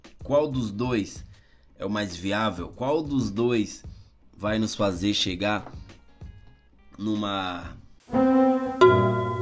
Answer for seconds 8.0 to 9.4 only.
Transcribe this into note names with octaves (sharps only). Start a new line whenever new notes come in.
B3 C4
G2 A#2 F#4